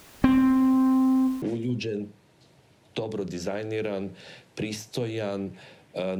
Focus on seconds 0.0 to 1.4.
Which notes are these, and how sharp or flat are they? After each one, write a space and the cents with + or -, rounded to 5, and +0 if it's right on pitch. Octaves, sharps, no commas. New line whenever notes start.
C4 +0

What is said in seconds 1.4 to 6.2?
uljuđen, dobro dizajniran, pristojan,